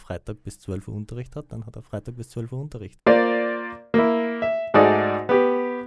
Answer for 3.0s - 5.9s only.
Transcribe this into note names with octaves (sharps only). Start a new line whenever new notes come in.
A#3 F4 C5 D5
A#3 E4
E5
G#2 A3 D#4 F#4 G#4 D5
B3 G4